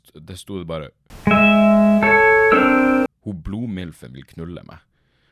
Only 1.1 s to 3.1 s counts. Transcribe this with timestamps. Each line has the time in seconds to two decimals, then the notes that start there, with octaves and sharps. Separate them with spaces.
1.27 G#3 E5
2.03 A4 C#5
2.52 C4 D4 A#4 E6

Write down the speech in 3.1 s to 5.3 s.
'Hun blodmilfen vil knulle meg'.